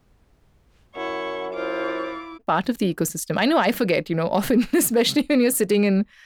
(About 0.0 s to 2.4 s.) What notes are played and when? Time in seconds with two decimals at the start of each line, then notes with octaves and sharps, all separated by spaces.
0.95 F#2 E4 F#5 C#6
1.54 E4 F4 C5 D6